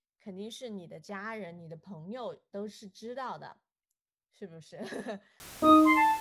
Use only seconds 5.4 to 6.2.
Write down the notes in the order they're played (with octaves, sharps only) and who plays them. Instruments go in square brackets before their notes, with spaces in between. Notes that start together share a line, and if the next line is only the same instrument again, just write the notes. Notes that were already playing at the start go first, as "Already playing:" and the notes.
[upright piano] D#4 [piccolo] D#6
[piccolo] C6
A5